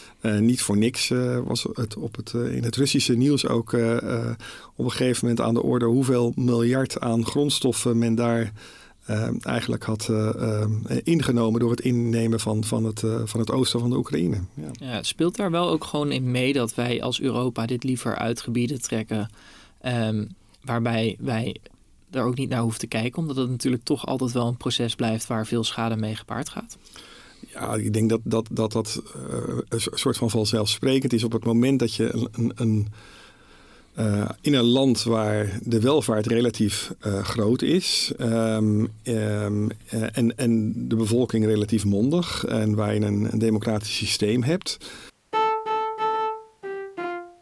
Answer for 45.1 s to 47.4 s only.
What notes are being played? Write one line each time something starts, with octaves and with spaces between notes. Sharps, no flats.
A4
A4
A4
G4
F4